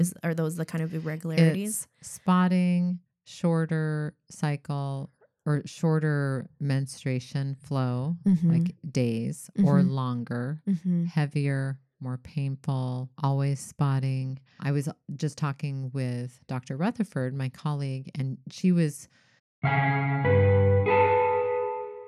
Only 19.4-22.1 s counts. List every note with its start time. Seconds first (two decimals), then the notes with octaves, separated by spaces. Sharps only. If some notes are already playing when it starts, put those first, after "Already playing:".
19.63 C#3 F5 G#5
20.24 G2 B4
20.86 G#4 B4 A5